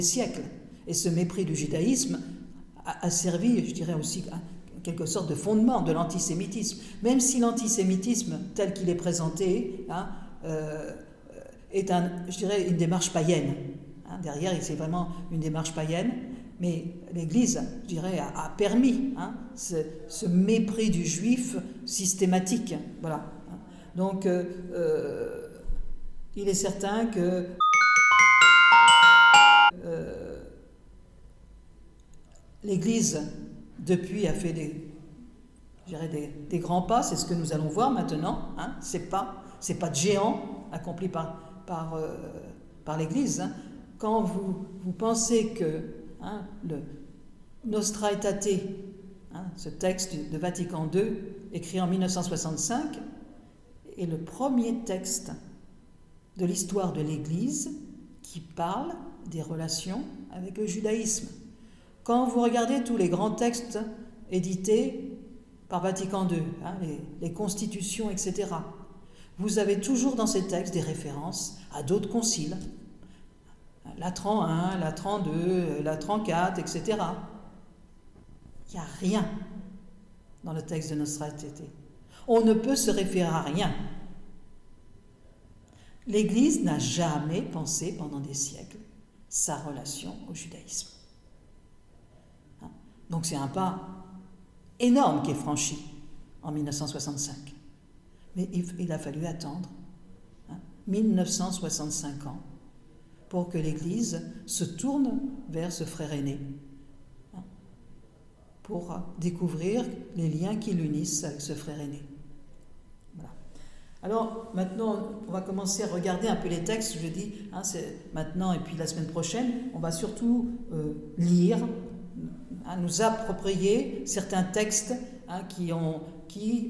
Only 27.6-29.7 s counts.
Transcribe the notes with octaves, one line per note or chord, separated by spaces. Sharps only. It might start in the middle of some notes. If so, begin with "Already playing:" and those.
Already playing: D#6
C#7
F#6
C#7
C6
C7
F6 F7
A#5
F#7
F6
G#5 F7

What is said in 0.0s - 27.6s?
siècles. Et ce mépris du judaïsme a, servi, je dirais aussi, à quelque sorte de fondement de l'antisémitisme. Même si l'antisémitisme, tel qu'il est présenté, hein, euh, est, un, je dirais, une démarche païenne. Hein, derrière, c'est vraiment une démarche païenne, mais l'Église, je dirais, a, permis hein, ce, mépris du juif systématique. Voilà. Donc, euh, euh, il est certain que